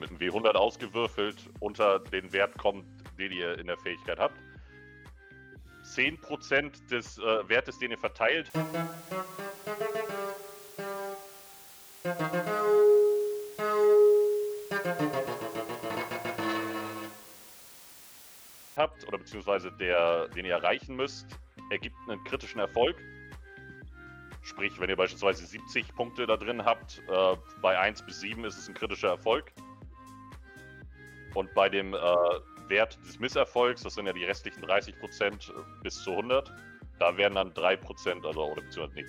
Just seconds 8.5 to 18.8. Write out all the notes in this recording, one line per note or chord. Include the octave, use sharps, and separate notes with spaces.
D#3
E3
F#3
G3
G#3
A3
A3
G3
G3
F3
D#3
F3
G#3
G#3
G3
F3
D3
C3
A#2
A2
A2
A#2
A2
G#2
A2
A2
A2
G#2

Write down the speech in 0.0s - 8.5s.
mit einem W100 ausgewürfelt, unter den Wert kommt, den ihr in der Fähigkeit habt. 10% des äh, Wertes, den ihr verteilt